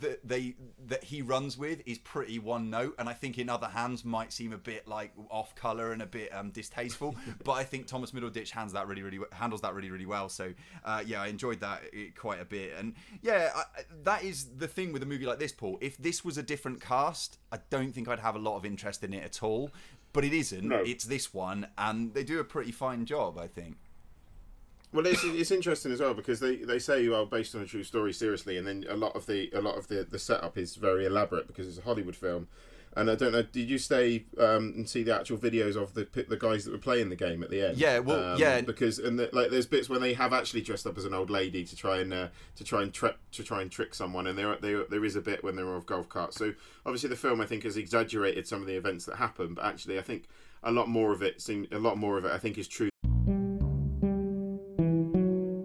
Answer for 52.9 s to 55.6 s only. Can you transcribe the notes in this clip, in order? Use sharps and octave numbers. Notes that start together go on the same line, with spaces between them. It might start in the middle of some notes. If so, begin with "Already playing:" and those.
A#1
G3
C#2
G3
E3
F#3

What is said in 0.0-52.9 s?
that they that he runs with is pretty one note, and I think in other hands might seem a bit like off color and a bit um, distasteful. but I think Thomas Middleditch hands that really, really handles that really, really well. So uh, yeah, I enjoyed that quite a bit, and yeah, I- that is the thing with a movie like this, Paul. If this was a different cast, I don't think I'd have a lot of interest in it at all. But it isn't. No. It's this one, and they do a pretty fine job, I think. Well, it's, it's interesting as well because they, they say you well based on a true story seriously, and then a lot of the a lot of the, the setup is very elaborate because it's a Hollywood film. And I don't know, did you stay um, and see the actual videos of the the guys that were playing the game at the end? Yeah, well, Um, yeah. because and the, like there's bits when they have actually dressed up as an old lady to try and uh, to try and to try and trick someone, and there there there is a bit when they're off golf carts. So obviously the film I think has exaggerated some of the events that happen, but actually I think a lot more of it seem a lot more of it I think is true